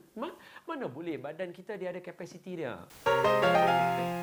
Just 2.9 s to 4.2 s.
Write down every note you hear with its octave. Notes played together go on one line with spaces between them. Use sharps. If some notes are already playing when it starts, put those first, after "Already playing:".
C3 A#4 C#5
G#3 C5 D#5
F3 C#5 F5
D#5 G5
C3
F5 G#5
F3
F3